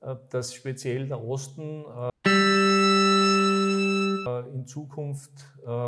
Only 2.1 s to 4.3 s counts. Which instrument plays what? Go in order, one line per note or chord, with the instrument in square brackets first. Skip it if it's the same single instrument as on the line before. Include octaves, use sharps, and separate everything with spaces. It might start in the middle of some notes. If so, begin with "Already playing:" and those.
[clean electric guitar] G3 [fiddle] E6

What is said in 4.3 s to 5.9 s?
in Zukunft